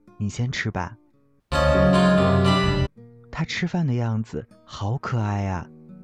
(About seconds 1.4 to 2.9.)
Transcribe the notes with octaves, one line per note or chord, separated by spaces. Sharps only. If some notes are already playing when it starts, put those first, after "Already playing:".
D2 F3 C#4 D#5
C#3 F#3
G#3 D#4 F4
F#2 C3
G3 D4 B5
F1 C#2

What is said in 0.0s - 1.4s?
你先吃吧。